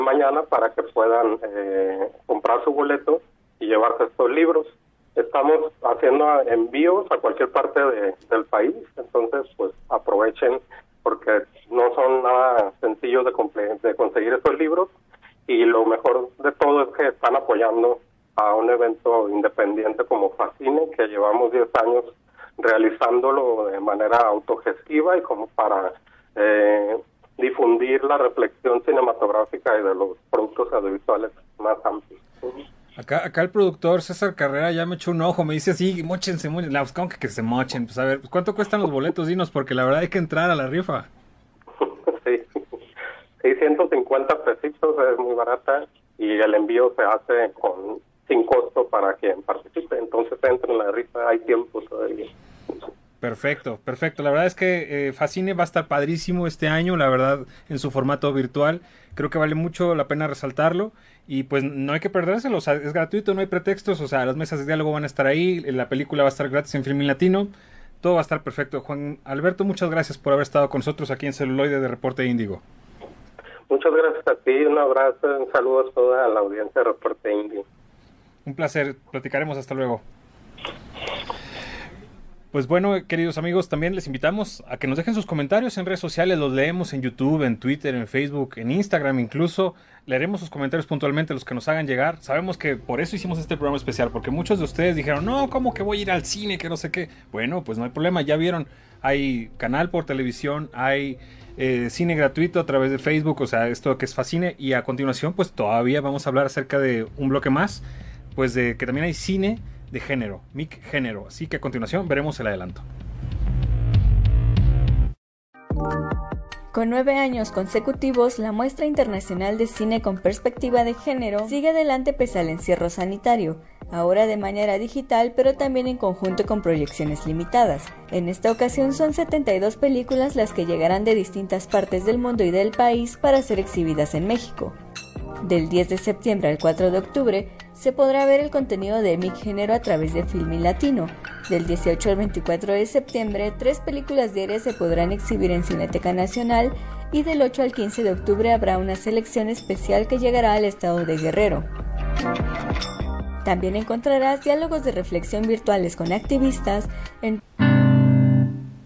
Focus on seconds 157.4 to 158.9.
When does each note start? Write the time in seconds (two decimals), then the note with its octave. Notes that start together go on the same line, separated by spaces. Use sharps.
157.59 G#2 C3 D4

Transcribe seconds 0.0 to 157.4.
mañana para que puedan eh, comprar su boleto y llevarse estos libros. Estamos haciendo envíos a cualquier parte del país, entonces pues aprovechen porque no son nada sencillos de, de conseguir estos libros y lo mejor de todo es que están apoyando a un evento independiente como Fascine, que llevamos 10 años realizándolo de manera autogestiva y como para eh, difundir la reflexión cinematográfica y de los productos audiovisuales más amplios. Acá, acá el productor César Carrera ya me echó un ojo, me dice así, mochense, mochense. La buscamos que, que se mochen. Pues a ver, ¿cuánto cuestan los boletos? Dinos, porque la verdad hay que entrar a la rifa. sí, 650 pesitos es muy barata y el envío se hace con sin costo para quien participe. Entonces entra en la rifa, hay tiempo todavía. Perfecto, perfecto. La verdad es que eh, Fascine va a estar padrísimo este año, la verdad, en su formato virtual. Creo que vale mucho la pena resaltarlo. Y pues no hay que perdérselo, o sea, es gratuito, no hay pretextos. O sea, las mesas de diálogo van a estar ahí, la película va a estar gratis en Filmin Latino. Todo va a estar perfecto. Juan Alberto, muchas gracias por haber estado con nosotros aquí en Celuloide de Reporte Índigo. Muchas gracias a ti, un abrazo, un saludo a toda la audiencia de Reporte Índigo. Un placer, platicaremos hasta luego. Pues bueno, queridos amigos, también les invitamos a que nos dejen sus comentarios en redes sociales, los leemos en YouTube, en Twitter, en Facebook, en Instagram incluso. Leeremos sus comentarios puntualmente, los que nos hagan llegar. Sabemos que por eso hicimos este programa especial, porque muchos de ustedes dijeron, no, ¿cómo que voy a ir al cine? Que no sé qué. Bueno, pues no hay problema, ya vieron, hay canal por televisión, hay eh, cine gratuito a través de Facebook, o sea, esto que es Fascine. Y a continuación, pues todavía vamos a hablar acerca de un bloque más, pues de que también hay cine de género, MIC género. Así que a continuación veremos el adelanto. Con nueve años consecutivos, la muestra internacional de cine con perspectiva de género sigue adelante pese al encierro sanitario, ahora de manera digital pero también en conjunto con proyecciones limitadas. En esta ocasión son 72 películas las que llegarán de distintas partes del mundo y del país para ser exhibidas en México. Del 10 de septiembre al 4 de octubre se podrá ver el contenido de Mi Género a través de Filmin Latino. Del 18 al 24 de septiembre, tres películas diarias se podrán exhibir en Cineteca Nacional y del 8 al 15 de octubre habrá una selección especial que llegará al estado de Guerrero. También encontrarás diálogos de reflexión virtuales con activistas en